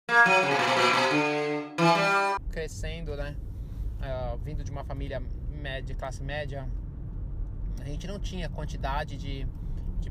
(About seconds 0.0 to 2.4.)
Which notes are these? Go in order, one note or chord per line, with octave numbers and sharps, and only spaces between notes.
A#3
F#3
C#3
B2
A#2
B2
A#2
B2
D3
E3
G3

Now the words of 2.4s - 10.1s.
crescendo, né? Uh, vindo de uma família média, classe média, a gente não tinha quantidade de, de